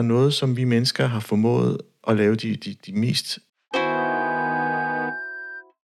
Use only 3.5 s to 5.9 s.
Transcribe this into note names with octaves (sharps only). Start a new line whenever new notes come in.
D#3 B3 E4 F#4 C5 G#5 G6